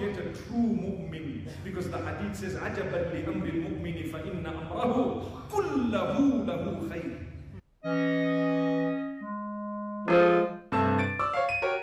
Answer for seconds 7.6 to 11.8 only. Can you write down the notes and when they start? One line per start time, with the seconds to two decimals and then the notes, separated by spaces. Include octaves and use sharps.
7.84 E3 C#4 D#5
9.21 G#3
10.08 F3 G#4 A4 C5
10.72 G2 C3 A3 A5 E6 E7
10.98 A6 D7
11.19 D5 D6 E6
11.34 C#5 F5
11.49 D#7
11.62 F#4 G4 A#4 C#5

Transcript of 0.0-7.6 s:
yet a true mu'min. Because the hadith says, عَجَبًا لِأَمْرِ الْمُؤْمِنِ فَإِنَّ أَمْرَهُ كُلَّهُ لَهُ خَيْرٌ